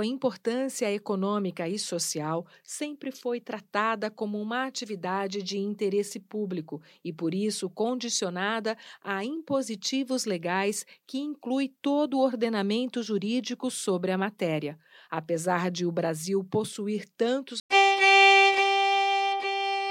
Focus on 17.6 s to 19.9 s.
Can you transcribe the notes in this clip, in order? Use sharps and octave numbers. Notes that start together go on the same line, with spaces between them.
G4
G4
G4
G4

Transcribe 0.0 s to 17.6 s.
importância econômica e social, sempre foi tratada como uma atividade de interesse público e, por isso, condicionada a impositivos legais que inclui todo o ordenamento jurídico sobre a matéria. Apesar de o Brasil possuir tantos